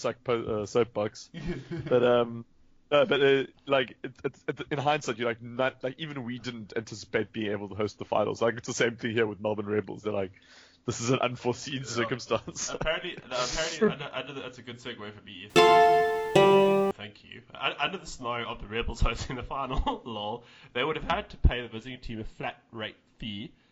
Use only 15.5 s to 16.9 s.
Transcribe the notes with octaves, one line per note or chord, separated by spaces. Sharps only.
A4 F5 C6
G3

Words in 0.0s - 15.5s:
suck po- uh, soapbox. but um, uh, but uh, like it, it, it, in hindsight, you're like not like even we didn't anticipate being able to host the finals. Like it's the same thing here with Melbourne Rebels. They're like, this is an unforeseen circumstance. apparently, no, apparently, under, under the, that's a good segue for me.